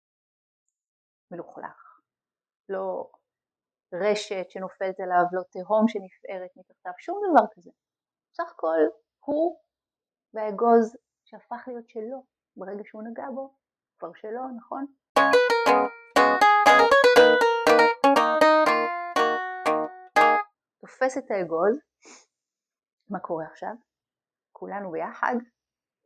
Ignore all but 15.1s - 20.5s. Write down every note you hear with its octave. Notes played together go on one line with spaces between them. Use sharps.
C#3 G#3 C#5
B4
A#4
C#3 G#3 B3
C#3 G#3 B3 F#4
G#4
C#3 G#3 B3 G#4
A#4
C#5
B4
D#3 A#3 B4
A#4
D#3 A#3 B4
A#4
C#4
D#3 A#3 D#4
D#4
D#3 A#3 F4
D#3 A#3 F#4
D#3 A#3
D#3 A#3 G#4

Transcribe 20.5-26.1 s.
תופס את האגוז, מה קורה עכשיו? כולנו ביחד?